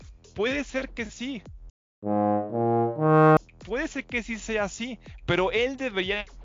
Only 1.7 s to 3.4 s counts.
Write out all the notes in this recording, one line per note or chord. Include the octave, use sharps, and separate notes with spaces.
G#2
A#2
D#3